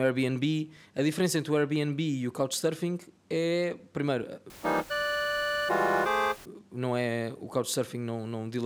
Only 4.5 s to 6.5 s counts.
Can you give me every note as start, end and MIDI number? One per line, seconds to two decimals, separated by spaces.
4.64 4.80 52
4.64 4.80 53
4.64 4.80 55
4.64 4.80 58
4.64 4.80 63
4.90 5.69 74
4.90 5.69 90
5.69 6.04 52
5.69 6.04 55
5.69 6.04 56
5.69 6.04 65
5.69 6.04 66
6.05 6.31 57
6.05 6.31 68
6.05 6.31 72
6.05 6.31 86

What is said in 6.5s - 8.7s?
não é o Couchsurfing não não